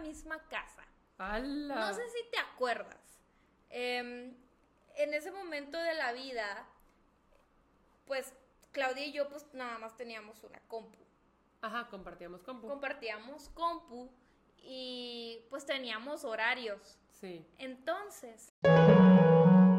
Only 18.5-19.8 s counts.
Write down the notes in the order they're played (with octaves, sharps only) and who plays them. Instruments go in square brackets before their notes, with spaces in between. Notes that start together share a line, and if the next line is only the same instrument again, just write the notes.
[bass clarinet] E3 [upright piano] C#5
[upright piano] B4
[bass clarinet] F#3 G#3 [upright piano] A#4 C#5
[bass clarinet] E3
F#3